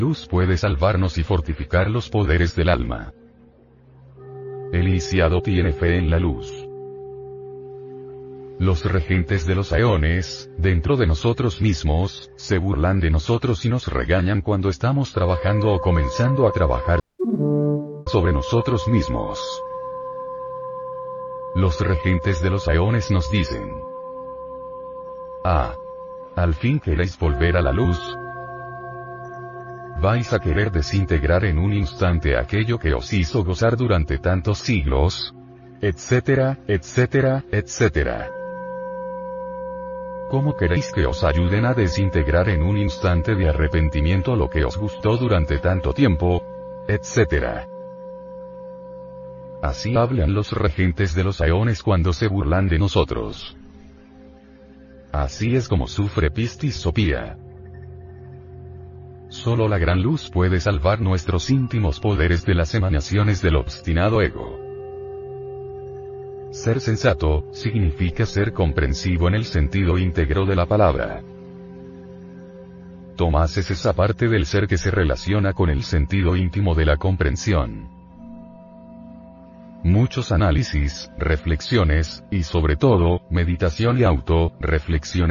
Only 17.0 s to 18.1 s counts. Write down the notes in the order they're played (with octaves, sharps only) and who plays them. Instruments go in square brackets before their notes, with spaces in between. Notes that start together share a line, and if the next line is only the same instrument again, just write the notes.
[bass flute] F#4
A#3
G#3
D3